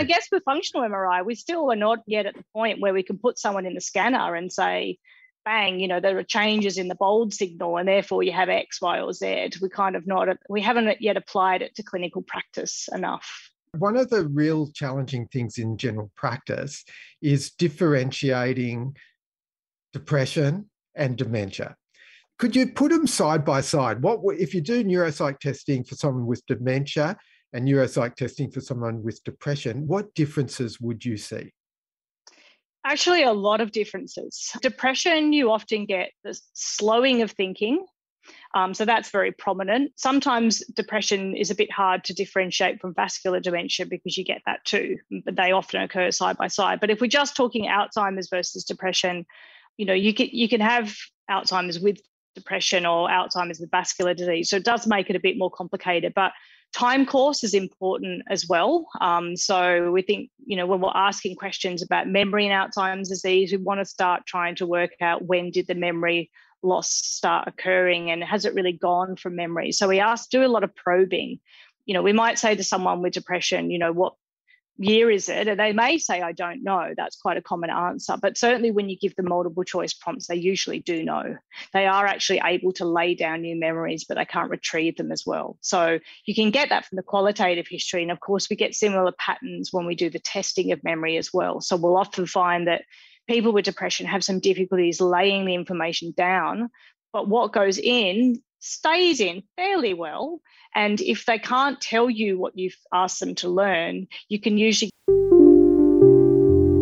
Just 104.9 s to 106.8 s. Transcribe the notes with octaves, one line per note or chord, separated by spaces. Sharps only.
G1 G4
F4
D4
F4
G1 D4
D4
C3 G4
F2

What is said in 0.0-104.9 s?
I guess with functional MRI, we still are not yet at the point where we can put someone in the scanner and say, bang, you know, there are changes in the bold signal and therefore you have X, Y, or Z. We kind of not, we haven't yet applied it to clinical practice enough. One of the real challenging things in general practice is differentiating depression and dementia. Could you put them side by side? What if you do neuropsych testing for someone with dementia and neuropsych testing for someone with depression? What differences would you see? Actually, a lot of differences. Depression, you often get the slowing of thinking. Um, so that's very prominent. Sometimes depression is a bit hard to differentiate from vascular dementia because you get that too, but they often occur side by side. But if we're just talking Alzheimer's versus depression, you know, you can you can have Alzheimer's with depression or Alzheimer's with vascular disease. So it does make it a bit more complicated. But Time course is important as well. Um, so we think, you know, when we're asking questions about memory and Alzheimer's disease, we want to start trying to work out when did the memory loss start occurring and has it really gone from memory? So we ask, do a lot of probing. You know, we might say to someone with depression, you know, what year is it? And they may say, I don't know. That's quite a common answer. But certainly when you give them multiple choice prompts, they usually do know. They are actually able to lay down new memories, but they can't retrieve them as well. So you can get that from the qualitative history. And of course, we get similar patterns when we do the testing of memory as well. So we'll often find that people with depression have some difficulties laying the information down. But what goes in stays in fairly well. And if they can't tell you what you've asked them to learn, you can usually